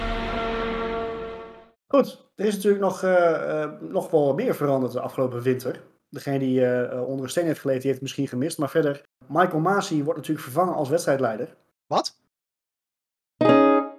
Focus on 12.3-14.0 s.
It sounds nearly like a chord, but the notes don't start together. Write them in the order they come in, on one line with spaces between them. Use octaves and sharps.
D#4 G#4 C#4